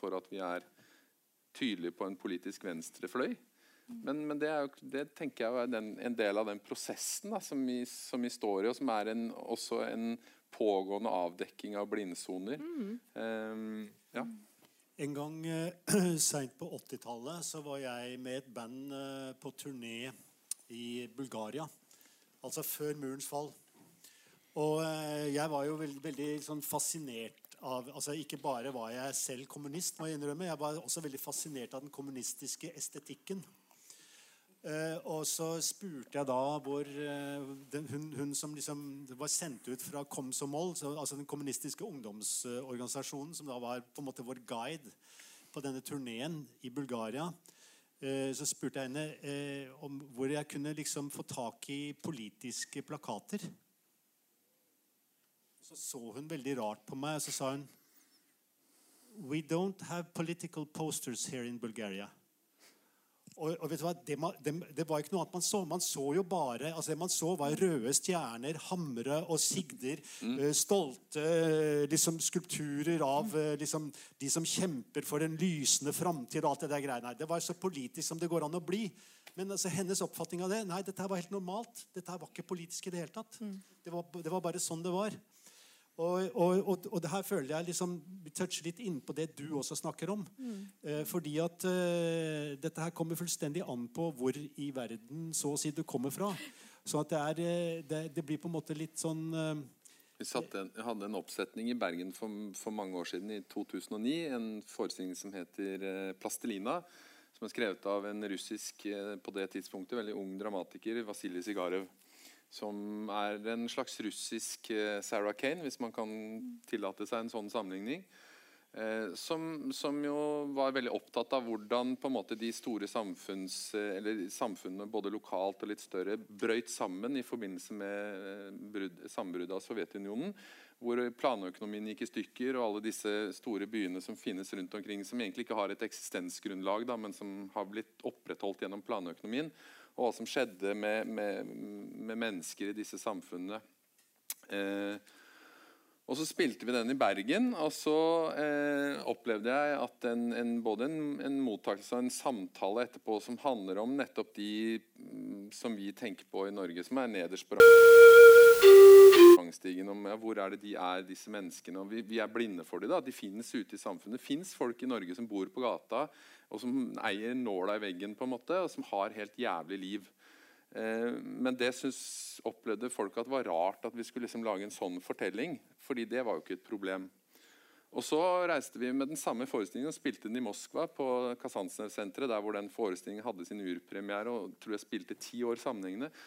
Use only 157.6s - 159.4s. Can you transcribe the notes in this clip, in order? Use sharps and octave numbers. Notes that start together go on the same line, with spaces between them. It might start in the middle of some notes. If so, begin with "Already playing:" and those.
Already playing: A#4
G4
G4
F4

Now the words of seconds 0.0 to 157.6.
for at vi er tydelige på en politisk venstrefløy. Men, men det, jo, det, tenker jeg er den, en del av den prosessen da, som, vi, som, vi, står i, og som er en, også en pågående avdekking av blindsoner. Mm. Um, ja. En gang uh, seint på 80-tallet så var jeg med et band uh, på turné i Bulgaria. Altså før murens fall. Og eh, jeg var jo veldig, veldig sånn fascinert av altså Ikke bare var jeg selv kommunist, må jeg innrømme, jeg var også veldig fascinert av den kommunistiske estetikken. Uh, og så spurte jeg da hvor uh, den, hun, hun, som liksom var sendt ut fra Komsomol, så, altså den kommunistiske ungdomsorganisasjonen, som da var på en måte vår guide på denne turneen i Bulgaria, så spurte jeg henne om hvor jeg kunne liksom få tak i politiske plakater. Så så hun veldig rart på meg, og så sa hun We don't have political posters here in Bulgaria. Og, og vet du hva? Det, det, det, var ikke noe annet man så. Man så jo bare altså Det man så, var røde stjerner, hamre og sigder. Mm. Uh, stolte uh, liksom, skulpturer av uh, liksom, de som kjemper for en lysende framtid. og alt Det der greiene her. Det var så politisk som det går an å bli. Men altså, hennes oppfatning av det Nei, dette var helt normalt. Dette var ikke politisk i det hele tatt. Mm. Det, var, det var bare sånn det var. Og, og, og, og, det her føler jeg liksom toucher litt inn på det du også snakker om. Mm. Eh, fordi at eh, dette her kommer fullstendig an på hvor i verden så å si du kommer fra. Så at det, er, eh, det, det blir på en måte litt sånn eh, vi en, hadde en oppsetning i Bergen for, for, mange år siden, i 2009. En forestilling som heter eh, 'Plastelina'. Som er skrevet av en russisk eh, på det tidspunktet veldig ung dramatiker, Vasilij Sigarev som er en slags russisk eh, Sarah Kane, hvis man kan tillate seg en sånn sammenligning. Eh, som, som, jo var veldig opptatt av hvordan på en måte de store samfunns, eh, eller samfunnene både lokalt og litt større brøyt sammen i forbindelse med sambruddet av Sovjetunionen. Hvor planøkonomien gikk i stykker, og alle disse store byene som finnes rundt omkring, som egentlig ikke har et eksistensgrunnlag, da, men som har blitt opprettholdt gjennom planøkonomien og hva som skjedde med, med, med mennesker i disse samfunnene. Eh, og Så spilte vi den i Bergen, og så eh, opplevde jeg at en, en, både en, en mottakelse og en samtale etterpå som handler om nettopp de mm, som vi tenker på i Norge, som er nederst på